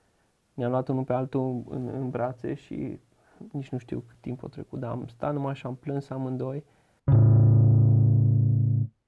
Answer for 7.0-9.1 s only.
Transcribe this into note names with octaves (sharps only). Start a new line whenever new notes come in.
A2 C#3